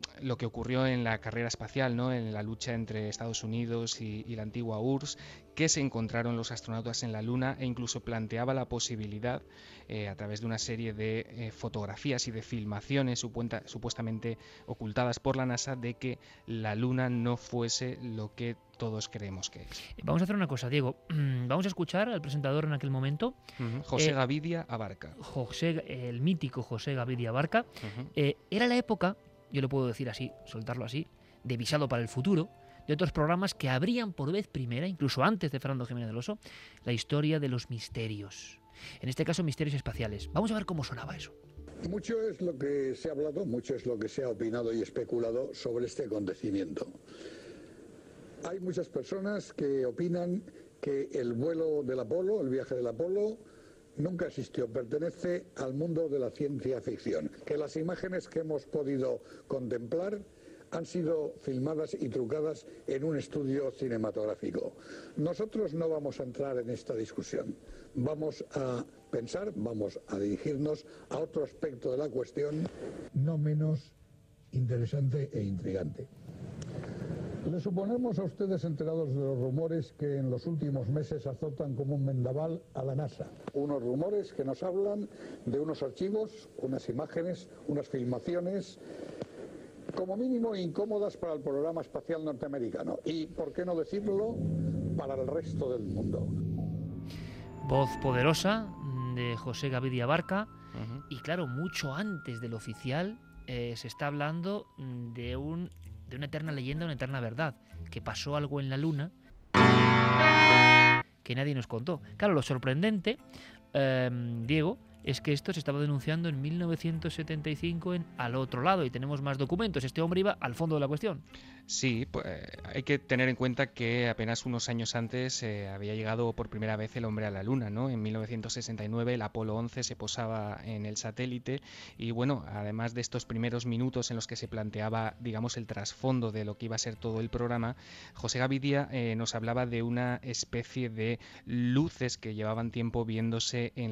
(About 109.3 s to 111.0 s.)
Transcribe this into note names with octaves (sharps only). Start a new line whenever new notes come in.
G2 B2 A3
D#4
B2